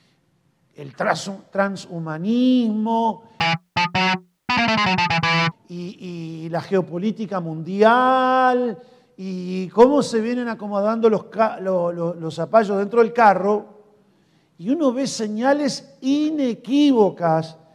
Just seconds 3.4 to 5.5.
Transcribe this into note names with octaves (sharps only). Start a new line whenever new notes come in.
E3
F3
F#3
B3
A#3
A3
G#3
F#3
F3
E3
E3